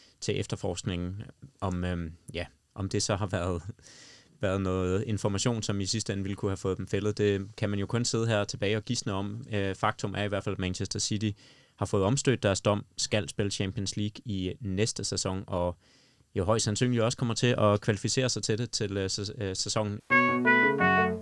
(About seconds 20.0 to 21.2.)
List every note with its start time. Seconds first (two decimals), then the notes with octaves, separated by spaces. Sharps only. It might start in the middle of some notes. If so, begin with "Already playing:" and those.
20.10 B2 C#5
20.28 B2
20.45 A3 B4
20.62 C#3
20.80 F#2 F#4
20.97 A3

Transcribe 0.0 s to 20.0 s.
til efterforskningen om, øh, ja, om det så har været været noget information, som i sidste ende ville kunne have fået dem fældet. Det kan man jo kun sidde her tilbage og gisne om. Øh, faktum er i hvert fald, at Manchester City har fået omstødt deres dom, skal spille Champions League i næste sæson, og jo højst sandsynligt også kommer til at kvalificere sig til det til øh, øh sæsonen